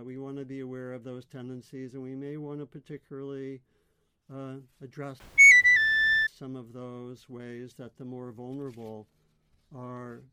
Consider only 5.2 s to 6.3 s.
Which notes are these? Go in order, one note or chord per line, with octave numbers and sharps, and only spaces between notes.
C#7
B6
B6
A6